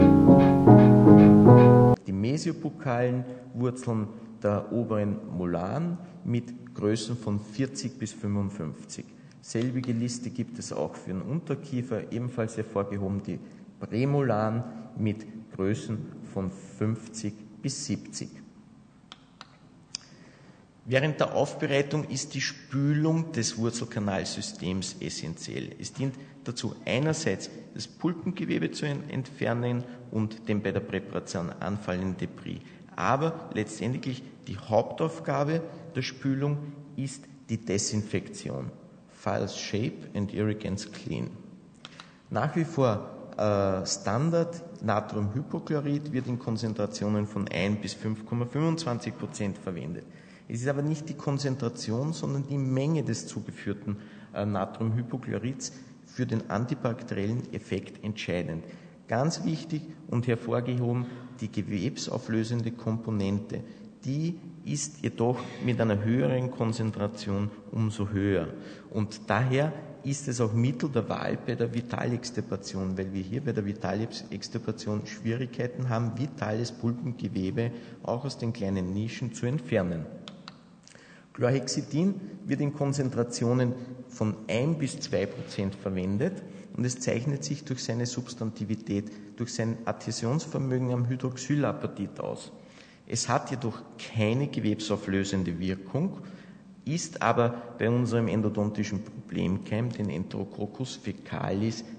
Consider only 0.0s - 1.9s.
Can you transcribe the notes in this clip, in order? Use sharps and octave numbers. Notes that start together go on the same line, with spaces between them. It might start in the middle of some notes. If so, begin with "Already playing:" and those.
Already playing: F#2 D#3 G#3 C#4
C#3 F#3 C#4
B2 G#3 D#4 F#4
G#2 D#3 G#3
B2 G#3 B3